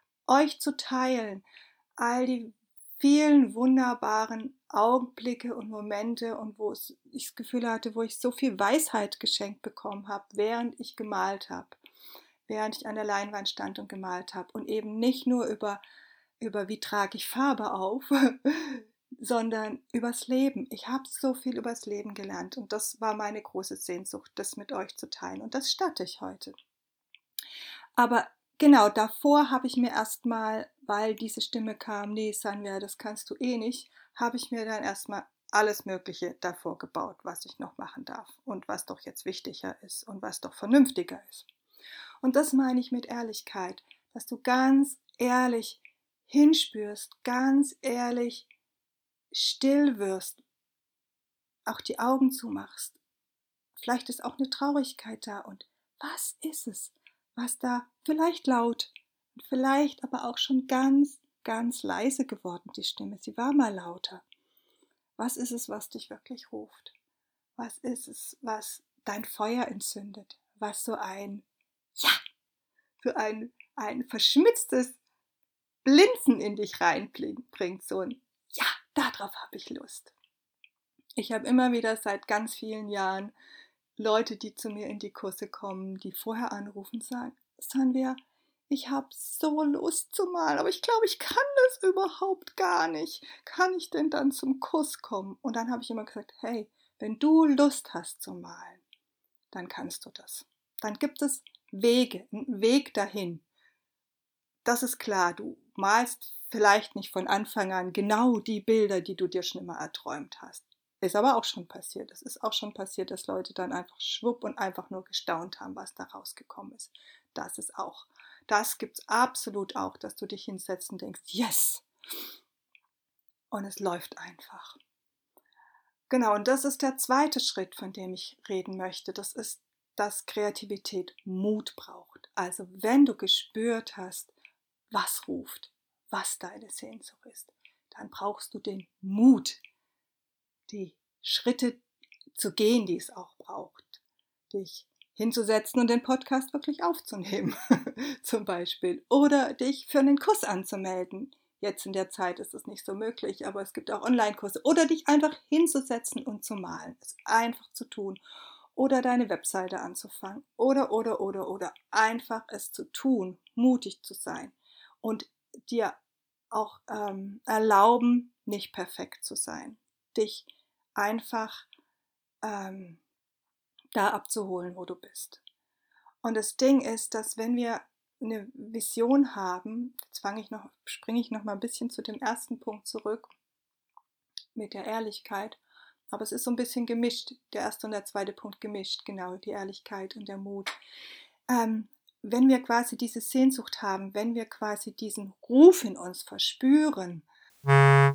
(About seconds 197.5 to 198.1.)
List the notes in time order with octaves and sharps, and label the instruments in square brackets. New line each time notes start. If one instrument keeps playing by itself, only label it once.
[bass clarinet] C#3